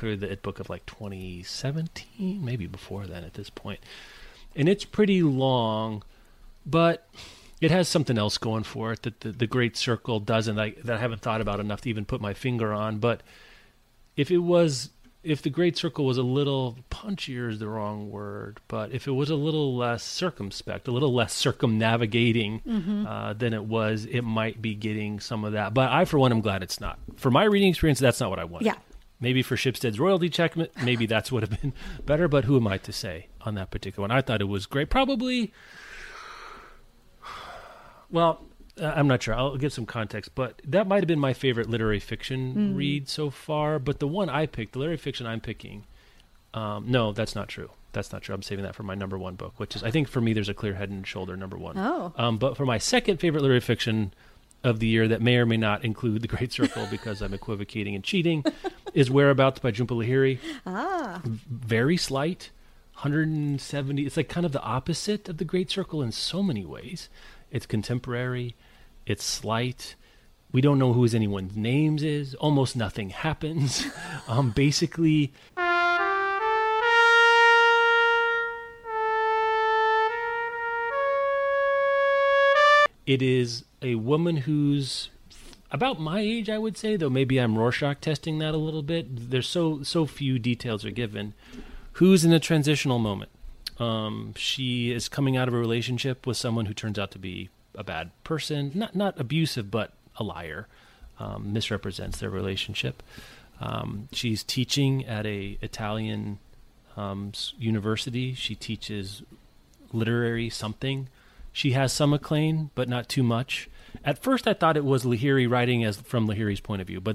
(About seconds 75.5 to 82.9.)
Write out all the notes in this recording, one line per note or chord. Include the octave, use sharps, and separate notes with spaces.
F4
G4
A4
A#4
A4
A#4
A#4
C#5
D5